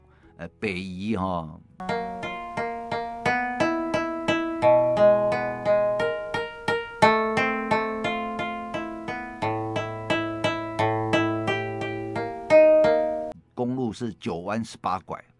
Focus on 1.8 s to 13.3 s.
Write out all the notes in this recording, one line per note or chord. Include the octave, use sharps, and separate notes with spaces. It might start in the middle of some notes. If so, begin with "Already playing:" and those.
Already playing: F#3
A#3
F4
A#3
A#3
B3
E4
E4
E4
B2
G#3
B3
G#3
A#4
A#4
A#4
A3
C4
A3
F4
F4
E4
B3
A2
E4
E4
E4
A2
E4
G4
G4
A#3
D#4
A#3